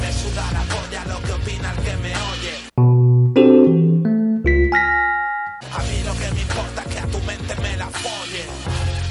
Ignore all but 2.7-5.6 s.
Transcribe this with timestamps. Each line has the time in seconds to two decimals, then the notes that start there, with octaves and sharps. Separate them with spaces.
2.78 B2
3.36 C4 D4 F#4 G4 A4 C5
3.67 E3
4.05 A3
4.45 C#2 F4 B6
4.72 G#5 F6 A#6 B6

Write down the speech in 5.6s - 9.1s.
A mí lo que me importa es que a tu mente me la folle.